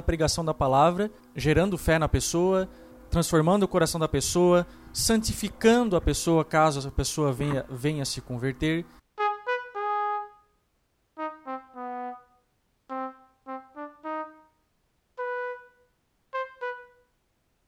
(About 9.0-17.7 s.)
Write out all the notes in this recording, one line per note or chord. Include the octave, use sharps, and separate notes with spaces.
G#4
B4
G#4
D#4
C4
B3
C4
C4
D4
D#4
B4
C5
B4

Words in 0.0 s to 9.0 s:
pregação da palavra, gerando fé na pessoa, transformando o coração da pessoa, santificando a pessoa caso a pessoa venha, venha se converter.